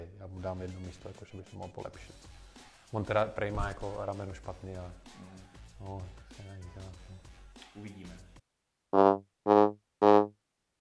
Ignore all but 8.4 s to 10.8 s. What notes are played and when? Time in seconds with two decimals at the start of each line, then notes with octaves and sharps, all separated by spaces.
8.94 G2
9.47 G#2
10.02 G#2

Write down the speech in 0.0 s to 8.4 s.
Já mu dám jedno místo, jako že bych mohl polepšit. On teda prej má jako rameno špatný, ale mm. no, se no. Uvidíme.